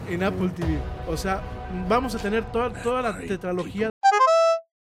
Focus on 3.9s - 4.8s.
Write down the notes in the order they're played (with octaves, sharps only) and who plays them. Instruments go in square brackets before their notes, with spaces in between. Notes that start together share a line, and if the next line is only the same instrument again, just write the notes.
[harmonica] G5
G#4
C5
E5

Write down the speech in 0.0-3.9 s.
en Apple TV. O sea, vamos a tener toda, toda la tetralogía